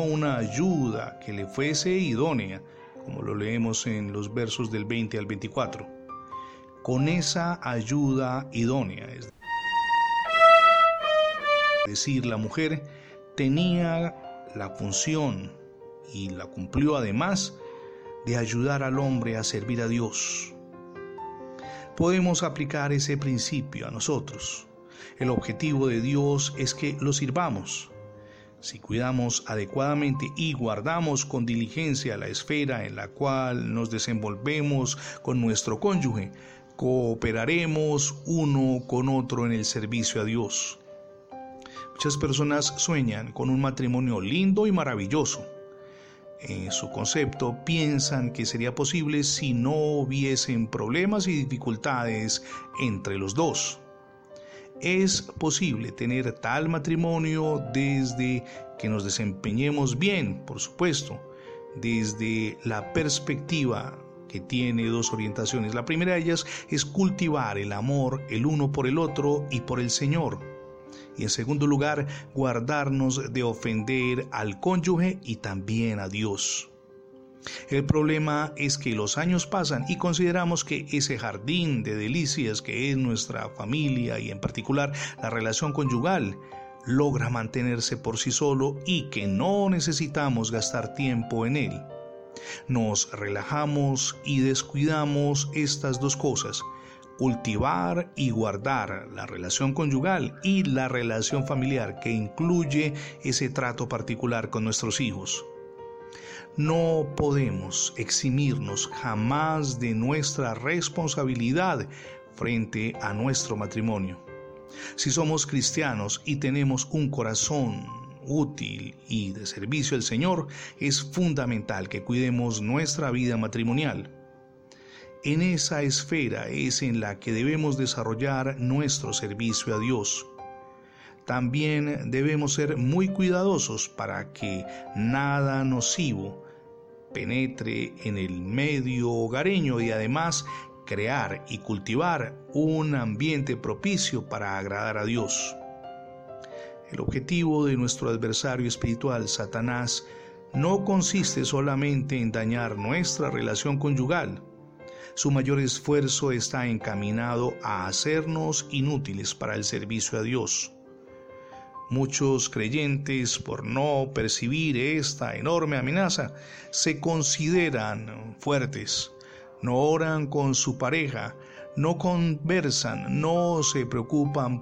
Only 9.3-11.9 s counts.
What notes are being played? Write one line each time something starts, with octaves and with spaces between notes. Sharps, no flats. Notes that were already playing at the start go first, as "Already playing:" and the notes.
A#5
E5
D#5
D5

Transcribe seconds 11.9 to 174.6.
decir, la mujer tenía la función y la cumplió además de ayudar al hombre a servir a Dios. Podemos aplicar ese principio a nosotros. El objetivo de Dios es que lo sirvamos. Si cuidamos adecuadamente y guardamos con diligencia la esfera en la cual nos desenvolvemos con nuestro cónyuge, cooperaremos uno con otro en el servicio a Dios. Muchas personas sueñan con un matrimonio lindo y maravilloso. En su concepto piensan que sería posible si no hubiesen problemas y dificultades entre los dos. Es posible tener tal matrimonio desde que nos desempeñemos bien, por supuesto, desde la perspectiva que tiene dos orientaciones. La primera de ellas es cultivar el amor el uno por el otro y por el Señor y en segundo lugar, guardarnos de ofender al cónyuge y también a Dios. El problema es que los años pasan y consideramos que ese jardín de delicias que es nuestra familia y en particular la relación conyugal logra mantenerse por sí solo y que no necesitamos gastar tiempo en él. Nos relajamos y descuidamos estas dos cosas cultivar y guardar la relación conyugal y la relación familiar que incluye ese trato particular con nuestros hijos. No podemos eximirnos jamás de nuestra responsabilidad frente a nuestro matrimonio. Si somos cristianos y tenemos un corazón útil y de servicio al Señor, es fundamental que cuidemos nuestra vida matrimonial en esa esfera es en la que debemos desarrollar nuestro servicio a Dios. También debemos ser muy cuidadosos para que nada nocivo penetre en el medio hogareño y además crear y cultivar un ambiente propicio para agradar a Dios. El objetivo de nuestro adversario espiritual, Satanás, no consiste solamente en dañar nuestra relación conyugal, su mayor esfuerzo está encaminado a hacernos inútiles para el servicio a Dios. Muchos creyentes, por no percibir esta enorme amenaza, se consideran fuertes, no oran con su pareja, no conversan, no se preocupan